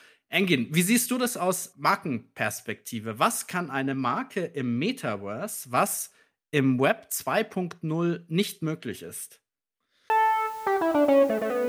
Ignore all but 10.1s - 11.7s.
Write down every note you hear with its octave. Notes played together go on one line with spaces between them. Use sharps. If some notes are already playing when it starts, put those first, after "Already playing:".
Already playing: A4
G4
E4
D4
C#4
A3
A3
B3